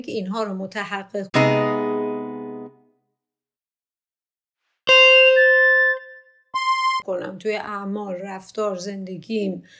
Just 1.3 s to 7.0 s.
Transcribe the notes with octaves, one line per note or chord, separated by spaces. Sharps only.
C3 G#3 B3 D#4 G#4
C5 F7
A6
C6